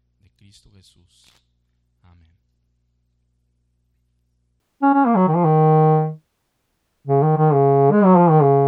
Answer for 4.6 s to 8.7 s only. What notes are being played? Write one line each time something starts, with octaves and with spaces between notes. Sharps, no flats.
C#4
C#4
A#3
F#3
D#3
F3
D#3
C#3
D#3
D#3
C#3
G#3
F#3
F3
D#3
C#3